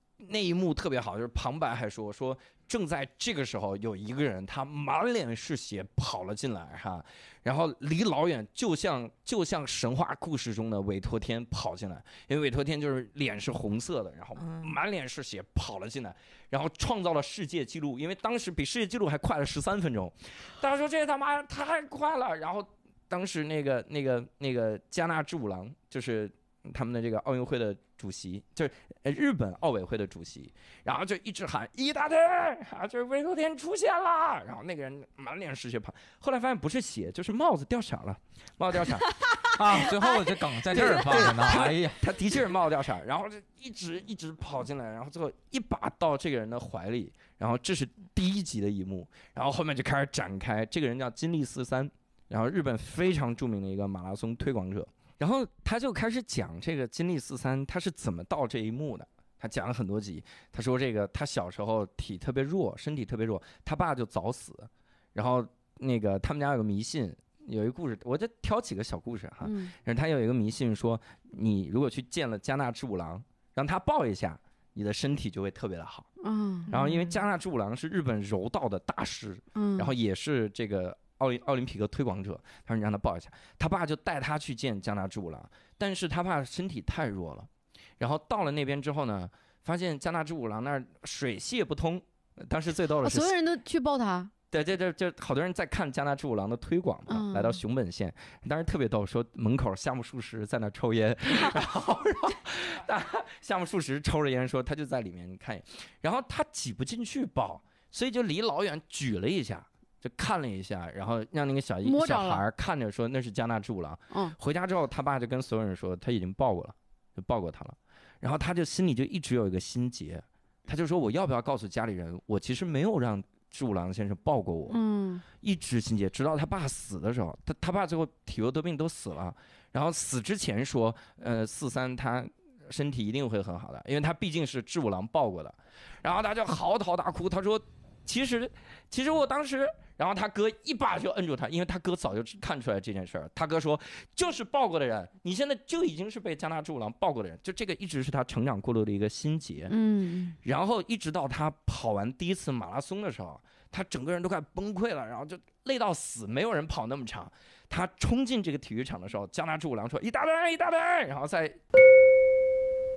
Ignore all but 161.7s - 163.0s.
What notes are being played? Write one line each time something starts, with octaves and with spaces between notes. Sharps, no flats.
C5 C#7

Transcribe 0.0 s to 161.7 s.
那一幕特别好，就是旁白还说说，正在这个时候，有一个人他满脸是血跑了进来哈，然后离老远就像就像神话故事中的韦托天跑进来，因为韦托天就是脸是红色的，然后满脸是血跑了进来，然后创造了世界纪录，因为当时比世界纪录还快了十三分钟。大家说这他妈太快了，然后当时那个那个那个加纳之五郎就是他们的这个奥运会的主席，就是呃日本奥委会的主席，然后就一直喊伊达队啊，就是韦陀天出现了，然后那个人满脸是血跑，后来发现不是血，就是帽子掉色了，帽子掉色。啊，最后这梗在这儿放着呢。哎呀，他的确是帽子掉色，然后就一直一直跑进来，然后最后一把到这个人的怀里，然后这是第一集的一幕，然后后面就开始展开。这个人叫金立四三，然后日本非常著名的一个马拉松推广者，然后他就开始讲这个金立四三他是怎么到这一幕的。他讲了很多集，他说这个他小时候体特别弱，身体特别弱，他爸就早死，然后那个他们家有个迷信，有一个故事，我就挑几个小故事哈。嗯然后他有一个迷信说，你如果去见了加纳志五郎，让他抱一下，你的身体就会特别的好。嗯然后因为加纳志五郎是日本柔道的大师，嗯，然后也是这个奥林奥林匹克推广者，他说你让他抱一下，他爸就带他去见加纳志五郎，但是他爸身体太弱了，然后到了那边之后呢，发现加纳志五郎那儿水泄不通。当时最逗的是啊所有人都去抱他，对，这这这好多人在看加纳之五郎的推广嘛，嗯来到熊本县，当时特别逗，说门口夏目漱石在那抽烟，然后然后大夏目漱石抽着烟说他就在里面看，然后他挤不进去抱，所以就离老远举了一下。就看了一下，然后让那个小一小孩看着说那是加纳志五郎。嗯回家之后，他爸就跟所有人说他已经抱过了，就抱过他了。然后他就心里就一直有一个心结，他就说我要不要告诉家里人，我其实没有让志五郎先生抱过我。嗯一直心结，直到他爸死的时候，他他爸最后体弱多病都死了，然后死之前说，呃，四三他身体一定会很好的，因为他毕竟是志五郎抱过的，然后他就嚎啕大哭，他说，其实其实我当时，然后他哥一把就摁住他，因为他哥早就看出来这件事儿，他哥说，就是抱过的人，你现在就已经是被加纳志五郎抱过的人，就这个一直是他成长过路的一个心结，嗯然后一直到他跑完第一次马拉松的时候，他整个人都快崩溃了，然后就累到死，没有人跑那么长。他冲进这个体育场的时候，加纳志五郎说：“一大队，一大队！”然后在